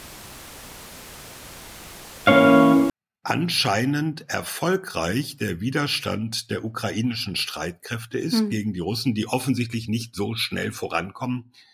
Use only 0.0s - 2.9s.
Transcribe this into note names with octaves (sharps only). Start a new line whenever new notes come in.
E3 A#3 C#4 C#5 F5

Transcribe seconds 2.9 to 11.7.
anscheinend erfolgreich der Widerstand der ukrainischen Streitkräfte ist Hm. gegen die Russen, die offensichtlich nicht so schnell vorankommen,